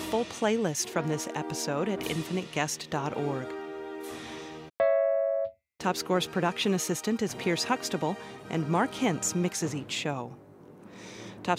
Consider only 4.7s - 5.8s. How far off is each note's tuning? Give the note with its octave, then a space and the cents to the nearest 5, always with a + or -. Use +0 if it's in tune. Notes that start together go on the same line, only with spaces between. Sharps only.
C#5 +0 E5 +0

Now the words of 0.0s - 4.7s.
full playlist from this episode at infiniteguest.org.